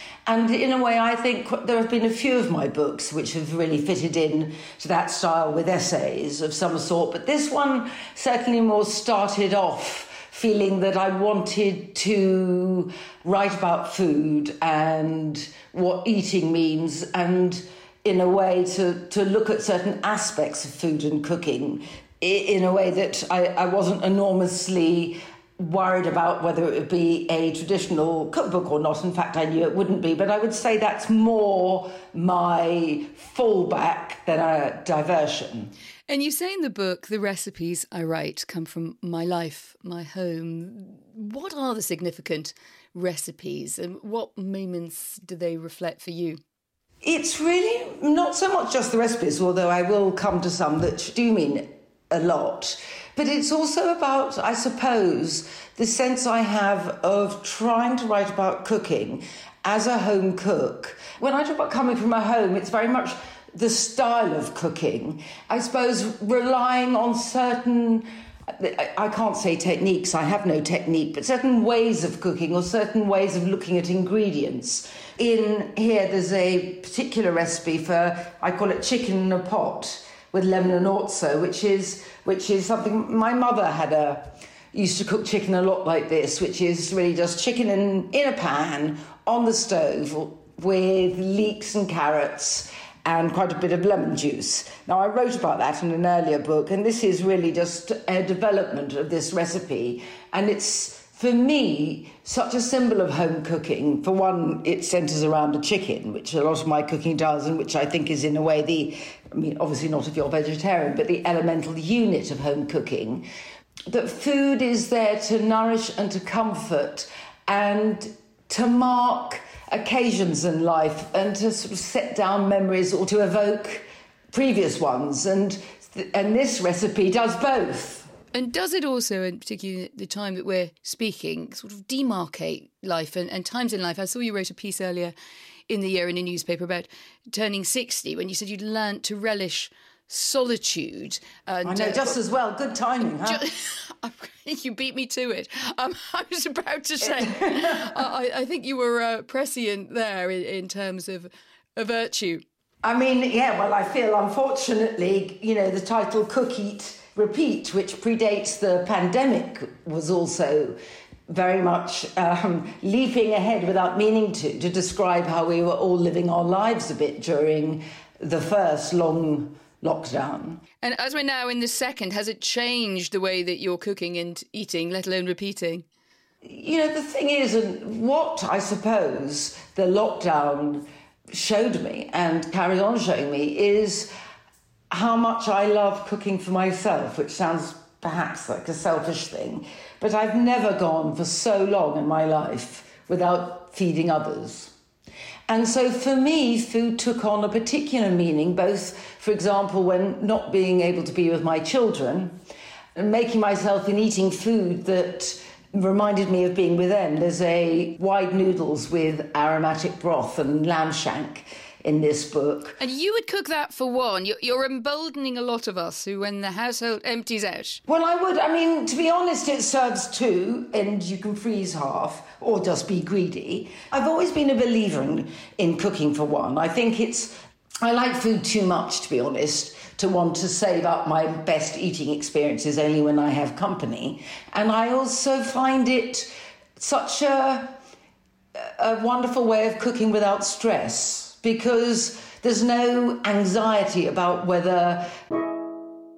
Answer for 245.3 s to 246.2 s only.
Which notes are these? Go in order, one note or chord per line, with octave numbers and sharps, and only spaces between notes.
E4 G#4 D#5 E5 C#6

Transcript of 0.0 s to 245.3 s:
And in a way, I think there have been a few of my books which have really fitted in to that style with essays of some sort. But this one certainly more started off feeling that I wanted to write about food and what eating means and in a way to, to look at certain aspects of food and cooking in a way that I, I wasn't enormously worried about whether it would be a traditional cookbook or not. In fact, I knew it wouldn't be, but I would say that's more my fallback than a diversion. And you say in the book, the recipes I write come from my life, my home. What are the significant recipes and what moments do they reflect for you? It's really not so much just the recipes, although I will come to some that do mean a lot. But it's also about, I suppose, the sense I have of trying to write about cooking as a home cook. When I talk about coming from a home, it's very much the style of cooking. I suppose relying on certain I can't say techniques, I have no technique, but certain ways of cooking or certain ways of looking at ingredients. In here, there's a particular recipe for, I call it chicken in a pot with lemon and orzo, which is, which is something my mother had a, used to cook chicken a lot like this, which is really just chicken in, in a pan on the stove with leeks and carrots and quite a bit of lemon juice. Now, I wrote about that in an earlier book, and this is really just a development of this recipe. And it's, for me, such a symbol of home cooking. For one, it centres around a chicken, which a lot of my cooking does, and which I think is, in a way, the, I mean, obviously not if you're vegetarian, but the elemental unit of home cooking. That food is there to nourish and to comfort and to mark occasions in life and to sort of set down memories or to evoke previous ones. And, and this recipe does both. And does it also, in particular the time that we're speaking, sort of demarcate life and, and times in life? I saw you wrote a piece earlier in the year in a newspaper about turning 60 when you said you'd learned to relish solitude. And, I know, uh, just as well. Good timing, huh? you beat me to it. Um, I was about to say, I, I, think you were uh, prescient there in, in terms of a virtue. I mean, yeah, well, I feel unfortunately, you know, the title Cook, Eat, Repeat, which predates the pandemic, was also very much um, leaping ahead without meaning to, to describe how we were all living our lives a bit during the first long lockdown. And as we're now in the second, has it changed the way that you're cooking and eating, let alone repeating? You know, the thing is, and what I suppose the lockdown showed me and carries on showing me is how much I love cooking for myself, which sounds perhaps like a selfish thing, but I've never gone for so long in my life without feeding others. And so for me, food took on a particular meaning, both, for example, when not being able to be with my children, and making myself and eating food that reminded me of being with them. There's a wide noodles with aromatic broth and lamb shank in this book. And you would cook that for one. You're emboldening a lot of us who, when the household empties out. Well, I would. I mean, to be honest, it serves two, and you can freeze half or just be greedy. I've always been a believer in, in cooking for one. I think it's. I like food too much, to be honest, to want to save up my best eating experiences only when I have company. And I also find it such a, a wonderful way of cooking without stress because there's no anxiety about whether